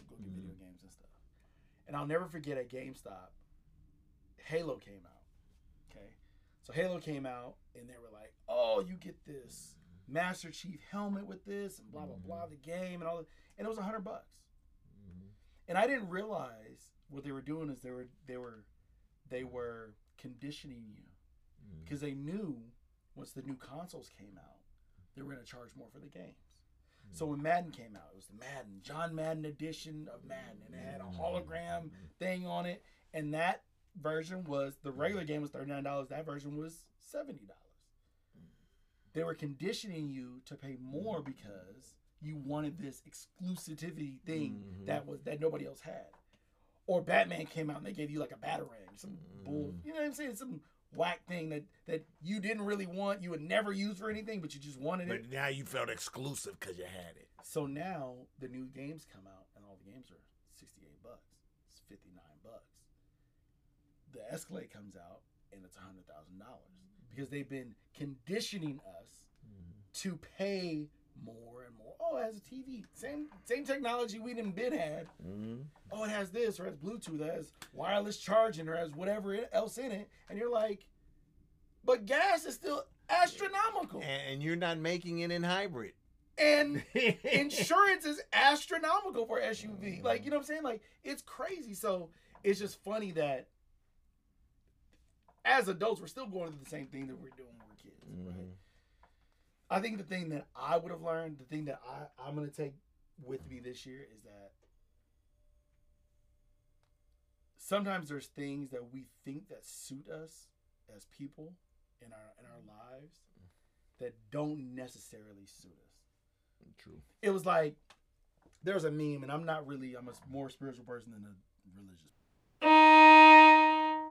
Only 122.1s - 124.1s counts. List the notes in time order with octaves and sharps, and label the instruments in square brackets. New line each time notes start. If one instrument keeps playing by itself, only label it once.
[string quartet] D#4